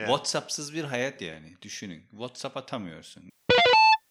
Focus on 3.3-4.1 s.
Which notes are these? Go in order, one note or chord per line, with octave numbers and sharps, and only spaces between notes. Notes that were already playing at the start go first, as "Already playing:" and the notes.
B4
F5
B4
A5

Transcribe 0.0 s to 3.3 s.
WhatsApp'sız bir hayat yani düşünün. WhatsApp atamıyorsun.